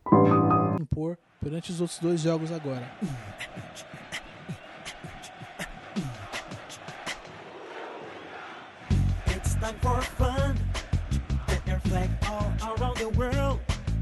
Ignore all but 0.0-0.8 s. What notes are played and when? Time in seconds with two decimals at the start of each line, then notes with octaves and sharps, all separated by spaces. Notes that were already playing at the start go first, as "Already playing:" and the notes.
0.06 B5
0.12 A1 G2 E3 C6
0.31 D#6
0.50 D#6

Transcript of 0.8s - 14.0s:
impor perante os outros dois jogos agora. For fun. Flag all around the world.